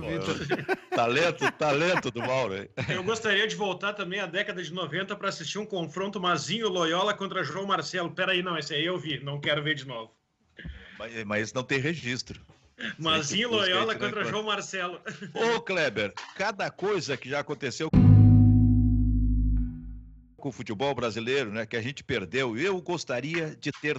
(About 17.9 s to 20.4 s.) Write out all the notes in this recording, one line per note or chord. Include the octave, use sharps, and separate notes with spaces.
G#1 B3